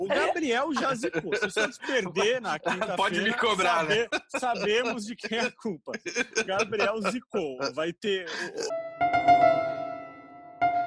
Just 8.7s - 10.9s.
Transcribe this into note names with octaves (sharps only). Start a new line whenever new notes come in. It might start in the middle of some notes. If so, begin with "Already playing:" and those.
Already playing: E5
F5
F5
F5
E5
F5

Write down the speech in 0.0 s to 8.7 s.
O Gabriel já zicou. Se o Santos perder na quinta-feira, Pode me cobrar, né? sabemos de quem é a culpa. O Gabriel zicou. Vai ter...